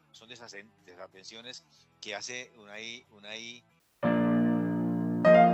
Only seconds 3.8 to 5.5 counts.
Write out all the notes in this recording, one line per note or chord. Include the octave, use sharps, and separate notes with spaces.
A#2 F3 A#3 D4 D5
F2 F3 A#3 D#5
F5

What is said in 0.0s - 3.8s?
Son de desatenciones que hace Unai, Unai